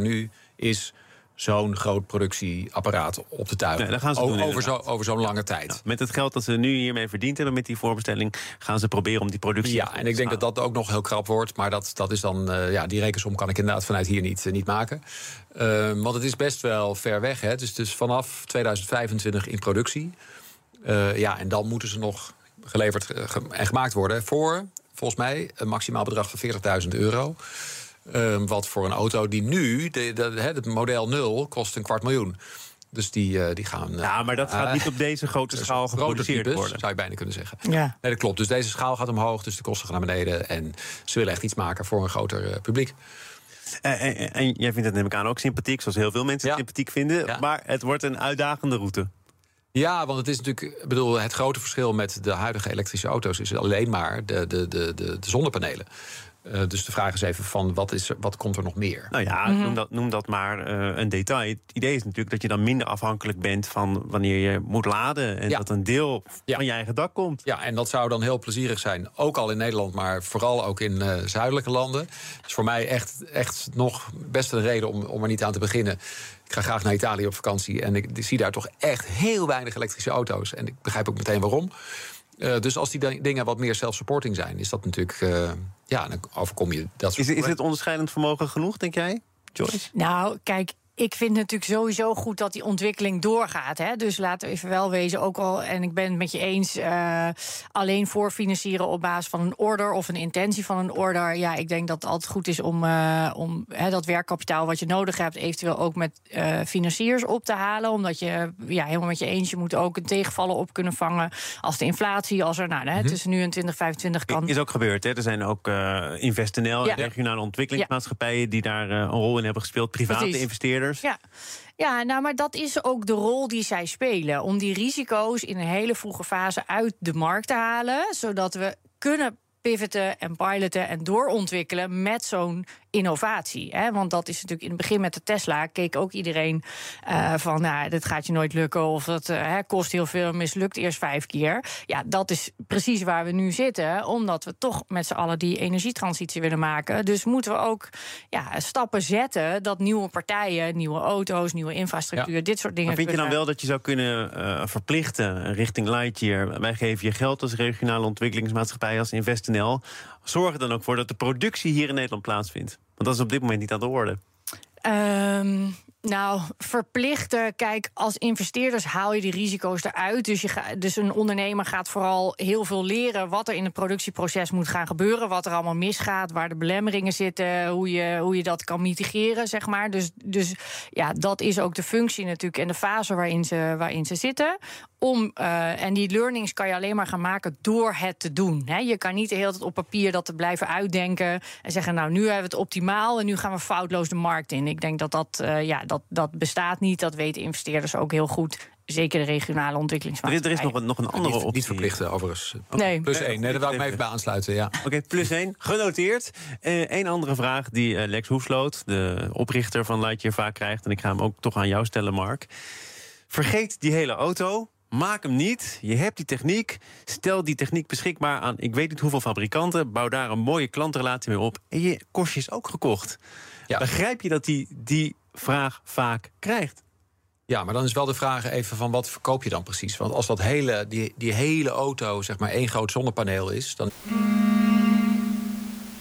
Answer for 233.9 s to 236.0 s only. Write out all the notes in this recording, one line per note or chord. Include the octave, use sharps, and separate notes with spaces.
G#3 A#3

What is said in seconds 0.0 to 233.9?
nu is zo'n groot productieapparaat op te tuigen. Nee, gaan ze over, zo, over zo'n lange tijd. Ja, met het geld dat ze nu hiermee verdiend hebben met die voorbestelling, gaan ze proberen om die productie. Ja, en ik denk dat dat ook nog heel krap wordt. Maar dat, dat is dan, uh, ja, die rekensom kan ik inderdaad vanuit hier niet, uh, niet maken. Uh, want het is best wel ver weg. Hè. Dus, dus vanaf 2025 in productie. ja, en dan moeten ze nog geleverd en gemaakt worden voor, volgens mij, een maximaal bedrag van 40.000 euro. Um, wat voor een auto die nu, de, de, het model 0, kost een kwart miljoen. Dus die, uh, die gaan. Uh, ja, maar dat gaat uh, niet op deze grote schaal geproduceerd types, worden. Zou je bijna kunnen zeggen. Ja. Nee, dat klopt. Dus deze schaal gaat omhoog, dus de kosten gaan naar beneden. En ze willen echt iets maken voor een groter publiek. En, en, en, jij vindt het neem ik aan ook sympathiek, zoals heel veel mensen het ja. sympathiek vinden. Ja. Maar het wordt een uitdagende route. Ja, want het is natuurlijk, ik bedoel, het grote verschil met de huidige elektrische auto's is alleen maar de, de, de, de, de zonnepanelen. Uh, dus de vraag is even van wat, is er, wat komt er nog meer? Nou ja, mm-hmm. noem, dat, noem dat maar uh, een detail. Het idee is natuurlijk dat je dan minder afhankelijk bent van wanneer je moet laden. En ja. dat een deel ja. van je eigen dak komt. Ja, en dat zou dan heel plezierig zijn. Ook al in Nederland, maar vooral ook in uh, zuidelijke landen. Dus voor mij echt, echt nog best een reden om, om er niet aan te beginnen. Ik ga graag naar Italië op vakantie en ik, ik zie daar toch echt heel weinig elektrische auto's. En ik begrijp ook meteen waarom. Uh, dus als die dingen wat meer self-supporting zijn, is dat natuurlijk. Uh, ja, dan overkom je dat soort Is, is het onderscheidend vermogen genoeg, denk jij, Joyce? Nou, kijk. Ik vind het natuurlijk sowieso goed dat die ontwikkeling doorgaat. Hè? Dus laten we even wel wezen, ook al, en ik ben het met je eens, uh, alleen voorfinancieren op basis van een order of een intentie van een order. Ja, ik denk dat het altijd goed is om, uh, om hè, dat werkkapitaal wat je nodig hebt, eventueel ook met uh, financiers op te halen. Omdat je ja, helemaal met je eens, je moet ook een tegenvallen op kunnen vangen. Als de inflatie, als er nou, hè, Mhm. tussen nu en 2025 kan. Is ook gebeurd, hè? Er zijn ook InvestNL, Ja. regionale ontwikkelingsmaatschappijen, die daar een rol in hebben gespeeld, private Precies. investeerders. Ja. ja, nou, maar dat is ook de rol die zij spelen. Om die risico's in een hele vroege fase uit de markt te halen. Zodat we kunnen pivoten en piloten en doorontwikkelen met zo'n innovatie. Hè? Want dat is natuurlijk in het begin met de Tesla keek ook iedereen uh, van, nou, dit gaat je nooit lukken of dat uh, kost heel veel, mislukt eerst vijf keer. Ja, dat is precies waar we nu zitten, omdat we toch met z'n allen die energietransitie willen maken. Dus moeten we ook ja, stappen zetten dat nieuwe partijen, nieuwe auto's, nieuwe infrastructuur, dit soort dingen. Maar vind je dan wel dat je zou kunnen uh, verplichten richting Lightyear? Wij geven je geld als regionale ontwikkelingsmaatschappij, als InvestNL. Zorg er dan ook voor dat de productie hier in Nederland plaatsvindt. Want dat is op dit moment niet aan de orde. Um, nou, verplichten. Kijk, als investeerders haal je die risico's eruit. Dus, je ga, dus een ondernemer gaat vooral heel veel leren wat er in het productieproces moet gaan gebeuren. Wat er allemaal misgaat, waar de belemmeringen zitten, hoe je, hoe je dat kan mitigeren, zeg maar. Dus, dus ja, dat is ook de functie natuurlijk en de fase waarin ze, waarin ze zitten. Om, uh, en die learnings kan je alleen maar gaan maken door het te doen. Je kan niet de hele tijd op papier dat te blijven uitdenken en zeggen: Nou, nu hebben we het optimaal en nu gaan we foutloos de markt in. Ik denk dat dat, uh, ja, dat, dat bestaat niet. Dat weten investeerders ook heel goed. Zeker de regionale ontwikkelingsmaatschappijen. Er is, er is nog een, nog een andere optie. Niet verplichten, overigens. Nee. Plus één. Nee, daar wil ik me even bij aansluiten. Ja. Oké, okay, plus één. Genoteerd. Eén uh, andere vraag die uh, Lex Hoefsloot, de oprichter van Lightyear, vaak krijgt. En ik ga hem ook toch aan jou stellen, Mark. Vergeet die hele auto. Maak hem niet. Je hebt die techniek. Stel die techniek beschikbaar aan ik weet niet hoeveel fabrikanten. Bouw daar een mooie klantrelatie mee op. En je kostje is ook gekocht. Ja. Begrijp je dat die, die vraag vaak krijgt? Ja, maar dan is wel de vraag even van wat verkoop je dan precies? Want als dat hele, die, die hele auto zeg maar één groot zonnepaneel is, dan